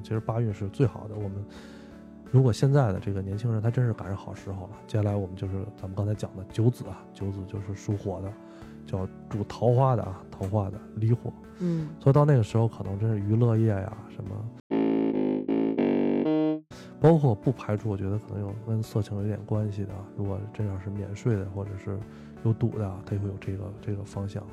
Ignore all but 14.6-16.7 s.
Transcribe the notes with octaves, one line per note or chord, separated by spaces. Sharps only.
A1
G#1
A1
G1
D#3